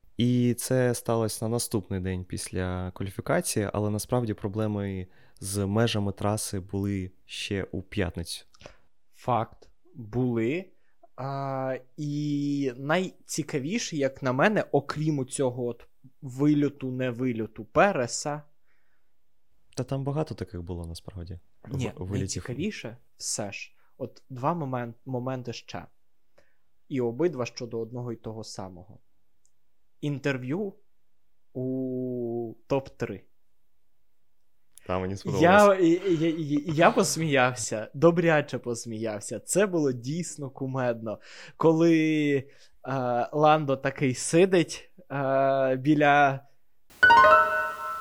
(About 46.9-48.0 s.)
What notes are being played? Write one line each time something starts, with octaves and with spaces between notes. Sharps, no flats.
F#6
A#5
C6
D#5
E6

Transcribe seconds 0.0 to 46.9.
І це сталося на наступний день після кваліфікації, але насправді проблеми з межами траси були ще у п'ятницю. Факт. Були. А, і найцікавіше, як на мене, окрім цього от вильоту, не вильоту Переса. Та там багато таких було насправді. Ні, в- вилітів. найцікавіше все ж. От два момент, моменти ще. І обидва щодо одного і того самого. Інтерв'ю у топ-3. Там мені сподобалося. Я, я, я, я посміявся, добряче посміявся. Це було дійсно кумедно. Коли е, Ландо такий сидить е, біля